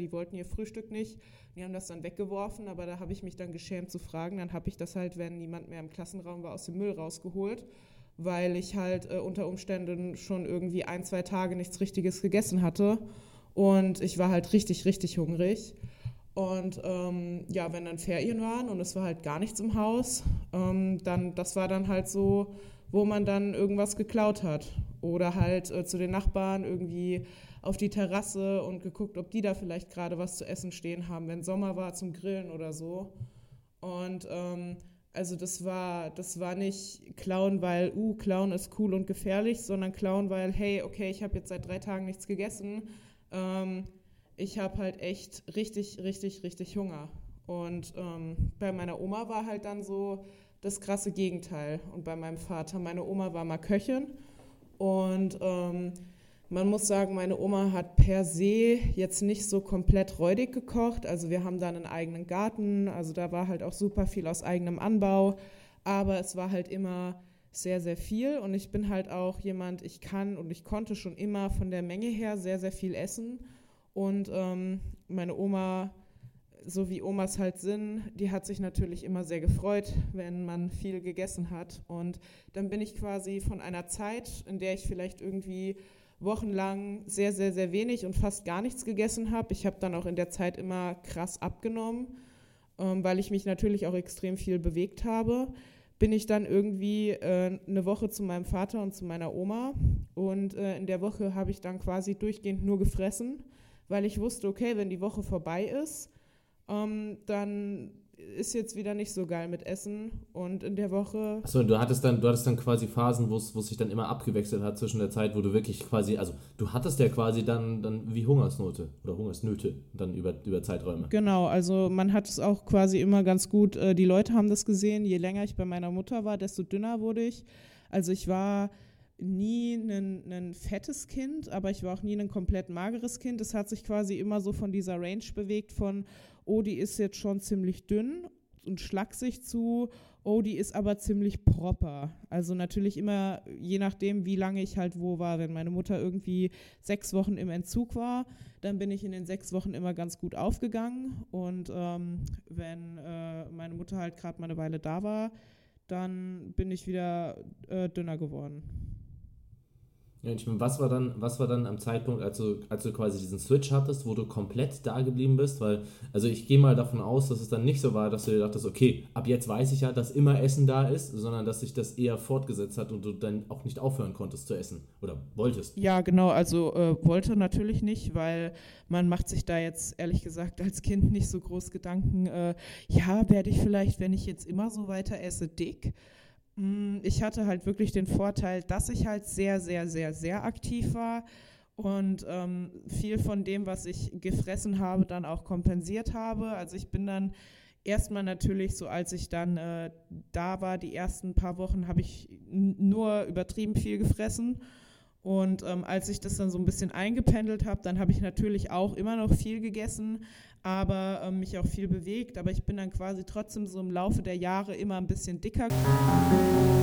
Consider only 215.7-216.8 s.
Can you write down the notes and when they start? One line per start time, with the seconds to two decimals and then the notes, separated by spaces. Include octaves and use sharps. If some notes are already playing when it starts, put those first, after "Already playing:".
Already playing: F1
215.84 C#3
216.08 F2
216.31 F#3
216.54 F1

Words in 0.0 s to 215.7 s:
die wollten ihr Frühstück nicht. Die haben das dann weggeworfen, aber da habe ich mich dann geschämt zu fragen. Dann habe ich das halt, wenn niemand mehr im Klassenraum war, aus dem Müll rausgeholt weil ich halt äh, unter Umständen schon irgendwie ein, zwei Tage nichts Richtiges gegessen hatte. Und ich war halt richtig, richtig hungrig. Und ähm, ja, wenn dann Ferien waren und es war halt gar nichts im Haus, ähm, dann das war dann halt so, wo man dann irgendwas geklaut hat. Oder halt äh, zu den Nachbarn irgendwie auf die Terrasse und geguckt, ob die da vielleicht gerade was zu essen stehen haben, wenn Sommer war zum Grillen oder so. Und ähm, also das war, das war nicht klauen, weil, uh, klauen ist cool und gefährlich, sondern klauen, weil, hey, okay, ich habe jetzt seit drei Tagen nichts gegessen. Ähm, ich habe halt echt richtig, richtig, richtig Hunger. Und ähm, bei meiner Oma war halt dann so, das krasse Gegenteil. Und bei meinem Vater, meine Oma war mal Köchin und ähm, man muss sagen, meine Oma hat per se jetzt nicht so komplett räudig gekocht. Also wir haben dann einen eigenen Garten, also da war halt auch super viel aus eigenem Anbau, aber es war halt immer sehr, sehr viel und ich bin halt auch jemand, ich kann und ich konnte schon immer von der Menge her sehr, sehr viel essen und ähm, meine Oma so wie Omas halt sind, die hat sich natürlich immer sehr gefreut, wenn man viel gegessen hat. Und dann bin ich quasi von einer Zeit, in der ich vielleicht irgendwie wochenlang sehr, sehr, sehr wenig und fast gar nichts gegessen habe. Ich habe dann auch in der Zeit immer krass abgenommen, ähm, weil ich mich natürlich auch extrem viel bewegt habe. Bin ich dann irgendwie äh, eine Woche zu meinem Vater und zu meiner Oma und äh, in der Woche habe ich dann quasi durchgehend nur gefressen, weil ich wusste, okay, wenn die Woche vorbei ist, ähm, dann ist jetzt wieder nicht so geil mit Essen und in der Woche. Achso, du hattest dann, du hattest dann quasi Phasen, wo es sich dann immer abgewechselt hat zwischen der Zeit, wo du wirklich quasi, also du hattest ja quasi dann, dann wie Hungersnote oder Hungersnöte dann über, über Zeiträume. Genau, also man hat es auch quasi immer ganz gut, äh, die Leute haben das gesehen, je länger ich bei meiner Mutter war, desto dünner wurde ich. Also ich war nie ein, ein fettes Kind, aber ich war auch nie ein komplett mageres Kind. Es hat sich quasi immer so von dieser Range bewegt von, oh, die ist jetzt schon ziemlich dünn und schlaksig zu, oh, die ist aber ziemlich proper. Also natürlich immer, je nachdem, wie lange ich halt wo war. Wenn meine Mutter irgendwie sechs Wochen im Entzug war, dann bin ich in den sechs Wochen immer ganz gut aufgegangen. Und ähm, wenn äh, meine Mutter halt gerade mal eine Weile da war, dann bin ich wieder äh, dünner geworden. Ja, ich meine, was war dann, was war dann am Zeitpunkt, als du, als du quasi diesen Switch hattest, wo du komplett da geblieben bist? Weil, also ich gehe mal davon aus, dass es dann nicht so war, dass du dir dachtest, okay, ab jetzt weiß ich ja, dass immer Essen da ist, sondern dass sich das eher fortgesetzt hat und du dann auch nicht aufhören konntest zu essen oder wolltest. Ja, genau, also äh, wollte natürlich nicht, weil man macht sich da jetzt ehrlich gesagt als Kind nicht so groß Gedanken, äh, ja, werde ich vielleicht, wenn ich jetzt immer so weiter esse, dick? Mm, ich hatte halt wirklich den Vorteil, dass ich halt sehr, sehr, sehr, sehr aktiv war und ähm, viel von dem, was ich gefressen habe, dann auch kompensiert habe. Also ich bin dann erstmal natürlich so, als ich dann äh, da war, die ersten paar Wochen habe ich nur übertrieben viel gefressen. Und ähm, als ich das dann so ein bisschen eingependelt habe, dann habe ich natürlich auch immer noch viel gegessen, aber ähm, mich auch viel bewegt. Aber ich bin dann quasi trotzdem so im Laufe der Jahre immer ein bisschen dicker